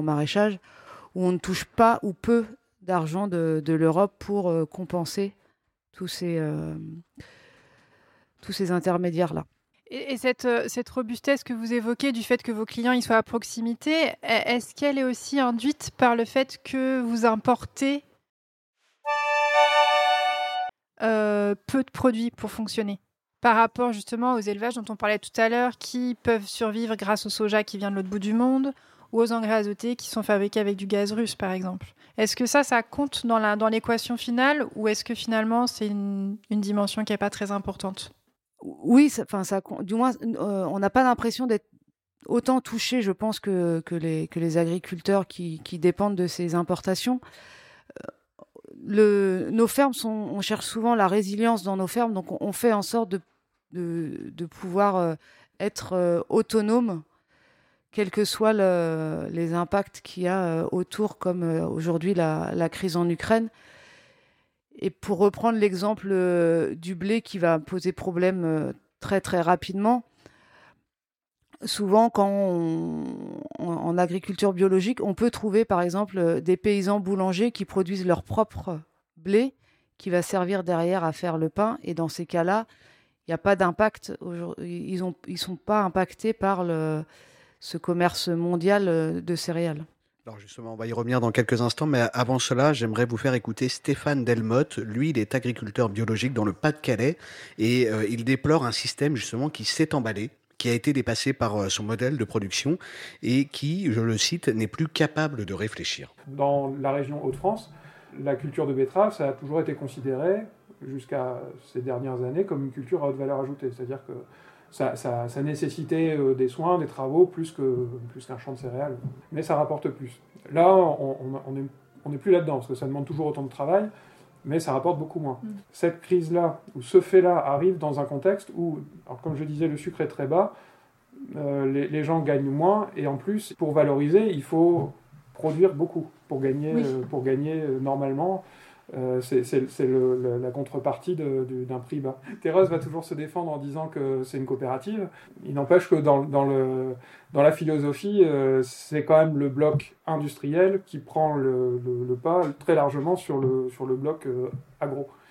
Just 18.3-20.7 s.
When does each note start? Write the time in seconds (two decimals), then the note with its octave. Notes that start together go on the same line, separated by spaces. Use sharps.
19.05 D5 A5
19.55 F#5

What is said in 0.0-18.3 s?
maraîchage, où on ne touche pas ou peu d'argent de, l'Europe pour euh, compenser tous ces, euh, ces intermédiaires-là. Et, cette, euh, cette robustesse que vous évoquez du fait que vos clients ils soient à proximité, est-ce qu'elle est aussi induite par le fait que vous importez